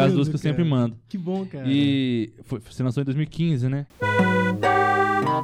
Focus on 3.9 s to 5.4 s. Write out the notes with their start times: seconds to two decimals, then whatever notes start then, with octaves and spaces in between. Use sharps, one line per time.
4.02 G#2 B4
4.19 F#3
4.63 G4 A#4 C#5 F#5
5.22 C3 D#3 B5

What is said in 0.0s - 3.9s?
As duas que eu sempre mando. Que bom, cara. E foi, você lançou em 2015, né?